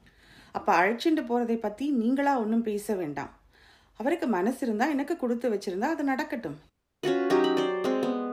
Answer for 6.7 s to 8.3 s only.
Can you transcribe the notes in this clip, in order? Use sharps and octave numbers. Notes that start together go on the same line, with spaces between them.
C#4 F4 F#4 B4
F#3 C#4 D#4 G4
B5
C5 D5
G#3 C4
B3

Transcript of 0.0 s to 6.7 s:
அப்போ அழைச்சிட்டு போகிறதை பற்றி நீங்களாக ஒன்றும் பேச வேண்டாம். அவருக்கு மனசு இருந்தால் எனக்கு கொடுத்து வச்சுருந்தா அது நடக்கட்டும்.